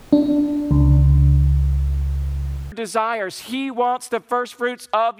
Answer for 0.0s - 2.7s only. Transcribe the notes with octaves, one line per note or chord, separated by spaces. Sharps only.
D4
C#2